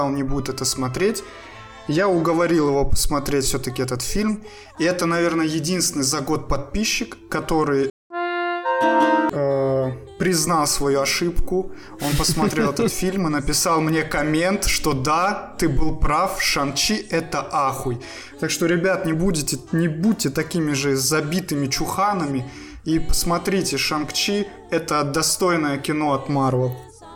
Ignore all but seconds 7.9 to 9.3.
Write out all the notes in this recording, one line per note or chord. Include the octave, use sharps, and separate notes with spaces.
F4
C5 A#5
A#3 D4 E4
D#4 E4 A#4